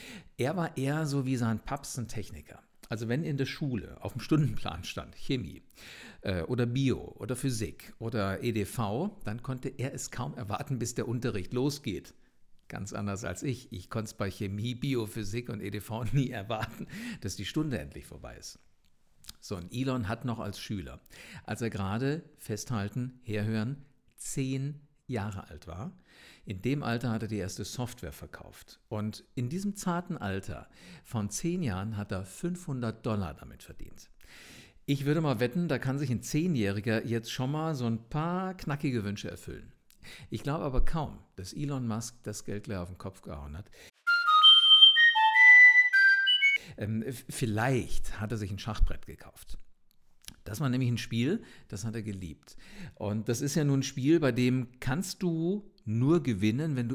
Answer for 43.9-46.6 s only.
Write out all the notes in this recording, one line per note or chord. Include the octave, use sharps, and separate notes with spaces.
F6
D#6
G7
A#6
A5
B6
G6
F#7
C#7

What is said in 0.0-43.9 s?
Er war eher so wie sein Paps ein Techniker. Also wenn in der Schule auf dem Stundenplan stand Chemie äh, oder Bio oder Physik oder EDV, dann konnte er es kaum erwarten, bis der Unterricht losgeht. Ganz anders als ich. Ich konnte es bei Chemie, Bio, Physik und EDV nie erwarten, dass die Stunde endlich vorbei ist. So, und Elon hat noch als Schüler, als er gerade festhalten, herhören, zehn Jahre alt war. In dem Alter hat er die erste Software verkauft. Und in diesem zarten Alter von zehn Jahren hat er 500 Dollar damit verdient. Ich würde mal wetten, da kann sich ein Zehnjähriger jetzt schon mal so ein paar knackige Wünsche erfüllen. Ich glaube aber kaum, dass Elon Musk das Geld leer auf den Kopf gehauen hat.